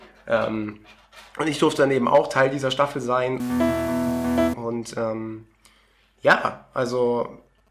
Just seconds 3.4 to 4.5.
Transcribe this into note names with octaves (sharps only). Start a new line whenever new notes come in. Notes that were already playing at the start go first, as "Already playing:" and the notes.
Already playing: B2
E2
E4
B2
E2
B2
E2
E4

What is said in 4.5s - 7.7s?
Und ähm, ja, also